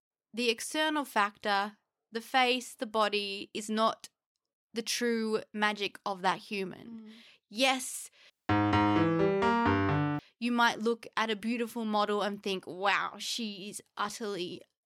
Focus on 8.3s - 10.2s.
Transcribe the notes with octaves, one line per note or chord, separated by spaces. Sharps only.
G#2
G#2
E3
G3
A#3
G2
D3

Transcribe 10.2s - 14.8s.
you might look at a beautiful model and think, wow, she is utterly